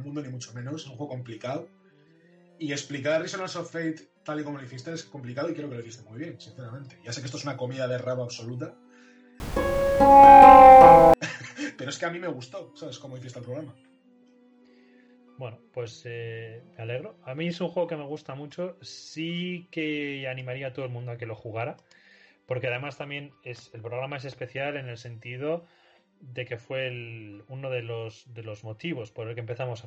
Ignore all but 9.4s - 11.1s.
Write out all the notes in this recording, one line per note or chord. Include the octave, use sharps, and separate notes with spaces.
C#5
C#4
G5
C4
E3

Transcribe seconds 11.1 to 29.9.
pero es que a mí me gustó, ¿sabes? Cómo hiciste el programa. Bueno, pues eh, me alegro. A mí es un juego que me gusta mucho. Sí que animaría a todo el mundo a que lo jugara. Porque además también es, el programa es especial en el sentido de que fue el- uno de los, de los motivos por el que empezamos a